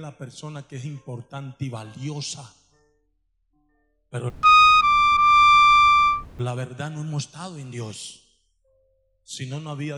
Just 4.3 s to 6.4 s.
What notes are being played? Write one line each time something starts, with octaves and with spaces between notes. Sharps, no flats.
D#6
D6
D6